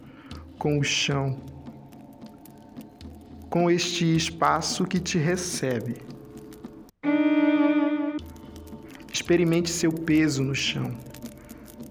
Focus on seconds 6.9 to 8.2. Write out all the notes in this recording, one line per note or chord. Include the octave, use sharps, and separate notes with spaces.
D4 D#4